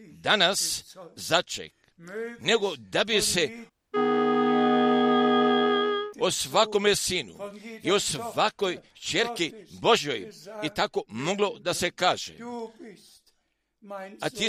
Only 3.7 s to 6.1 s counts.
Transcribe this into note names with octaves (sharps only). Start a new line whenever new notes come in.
D#3 B3 G#4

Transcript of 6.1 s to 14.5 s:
o svakome sinu i o svakoj čerki Božoj i tako moglo da se kaže. A ti